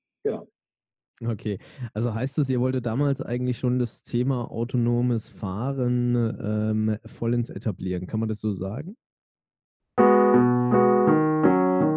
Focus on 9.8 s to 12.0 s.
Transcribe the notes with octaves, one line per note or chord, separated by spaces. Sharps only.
G#3 B3 F#4
B2
G#3 B3 F#4
D#3
F#3 C#4
D#3